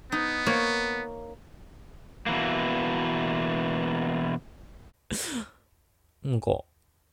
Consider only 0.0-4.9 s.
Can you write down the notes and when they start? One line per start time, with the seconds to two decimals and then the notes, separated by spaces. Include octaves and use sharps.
0.12 B3 D#4
0.46 A#3 C#5
2.26 B2 E3 A#3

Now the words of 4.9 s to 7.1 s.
なんか、